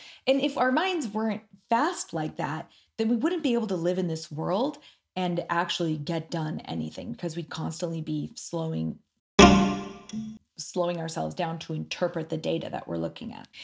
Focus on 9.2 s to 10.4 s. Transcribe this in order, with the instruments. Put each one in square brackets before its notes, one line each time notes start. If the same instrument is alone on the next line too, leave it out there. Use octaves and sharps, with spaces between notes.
[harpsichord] G3 D4 F4